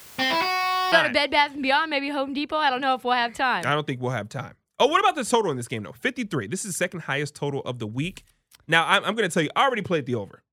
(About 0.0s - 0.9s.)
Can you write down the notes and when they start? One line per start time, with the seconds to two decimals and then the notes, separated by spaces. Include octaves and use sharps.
0.19 C4
0.30 E4
0.42 F#4